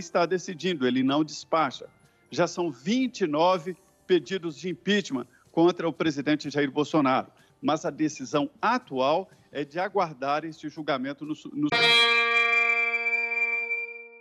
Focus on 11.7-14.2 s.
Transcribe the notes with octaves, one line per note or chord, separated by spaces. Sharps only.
A#3 D7